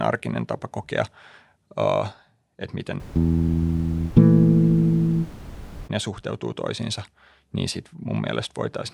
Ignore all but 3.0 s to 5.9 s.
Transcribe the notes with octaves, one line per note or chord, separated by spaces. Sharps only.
E2
A#2 E3 A3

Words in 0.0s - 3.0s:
arkinen tapa kokea, että miten